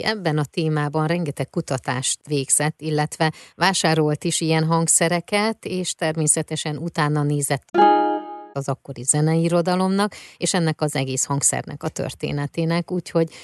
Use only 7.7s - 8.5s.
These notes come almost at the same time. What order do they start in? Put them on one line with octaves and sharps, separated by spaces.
F4 G#4 D#4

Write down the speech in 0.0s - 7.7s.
ebben a témában rengeteg kutatást végzett, illetve vásárolt is ilyen hangszereket, és természetesen utána nézett